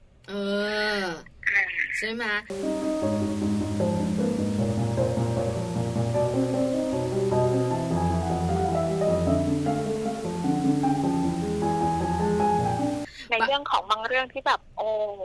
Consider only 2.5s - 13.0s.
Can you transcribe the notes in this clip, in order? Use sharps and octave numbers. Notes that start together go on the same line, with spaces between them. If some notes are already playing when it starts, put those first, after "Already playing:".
Already playing: G3 C#5
D#4
D#4
G#2 C#5
G#2
G#2
G#2
F3 C5
G#2
A#3 B4
G#2
A#2 C#5
A#2
A#2 C5
A#2
A#2 C#5
F3
A#2
A#2
B2 D5
C4
C4 D5
D#4
B2 C#5
G3
B2 D#5
C4
E3 A5
F2
G#5
E3
F#5
F2
G3 F5
F#5
E3 F5
E5
G3
D#5
F2
D3 E5
D3
A3 F5
A3
A3 F5
F3
D3 F#5
D3
C#3 G5
F3
E2
G#3
E2 G#5
E2 G#5
F3 G#5
G#3 A5
F3 G#5
A#2
G5
D4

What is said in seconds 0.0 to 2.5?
เออใช่ไหม